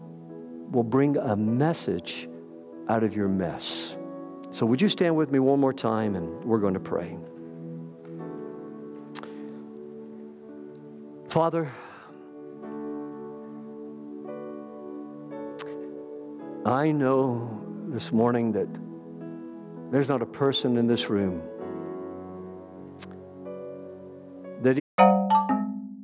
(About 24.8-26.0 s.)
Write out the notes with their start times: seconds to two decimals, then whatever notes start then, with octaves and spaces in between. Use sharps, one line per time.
24.98 G3 C5 D5 F5 F#5 A#5
25.30 A5 D6
25.49 G#3 C4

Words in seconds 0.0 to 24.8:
will bring a message out of your mess. So would you stand with me one more time and we're going to pray. Father, I know this morning that there's not a person in this room that